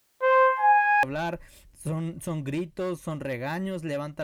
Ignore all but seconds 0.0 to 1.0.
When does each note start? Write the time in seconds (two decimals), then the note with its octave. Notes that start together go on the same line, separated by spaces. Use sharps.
0.22 C5
0.59 G#5